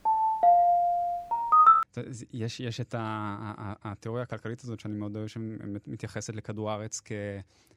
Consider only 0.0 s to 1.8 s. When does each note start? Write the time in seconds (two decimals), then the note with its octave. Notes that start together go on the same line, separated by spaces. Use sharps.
0.05 A5
0.43 F5
1.31 A#5
1.52 D#6
1.67 E6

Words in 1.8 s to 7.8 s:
יש, יש את ה, ה, ה, התיאוריה הכלכלית הזאת שאני מאוד אוהב, שמתייחסת לכדור הארץ